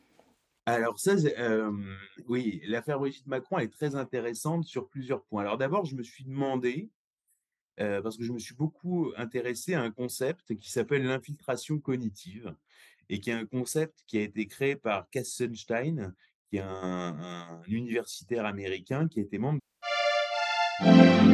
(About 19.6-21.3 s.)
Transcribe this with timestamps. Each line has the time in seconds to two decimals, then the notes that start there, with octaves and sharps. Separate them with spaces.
19.81 D5 F5
20.29 F5 A5
20.78 G2 F3 A3 C4 E5 G5